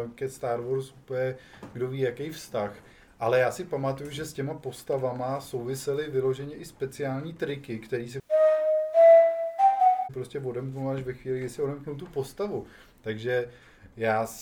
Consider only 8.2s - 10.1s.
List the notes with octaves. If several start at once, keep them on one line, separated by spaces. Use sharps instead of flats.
D#5
E5
G5
F#5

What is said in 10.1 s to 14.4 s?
prostě odemknul až ve chvíli, kdy si odemknul tu postavu. Takže já